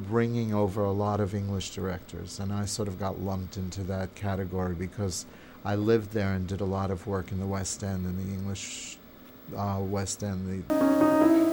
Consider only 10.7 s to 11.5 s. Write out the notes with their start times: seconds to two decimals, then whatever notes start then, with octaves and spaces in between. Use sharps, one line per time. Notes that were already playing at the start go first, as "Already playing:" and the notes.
Already playing: C#4 D#4
10.81 C#4
11.01 D#4
11.21 E4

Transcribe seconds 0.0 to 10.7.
bringing over a lot of English directors, and I sort of got lumped into that category because I lived there and did a lot of work in the West End and the English uh, West End,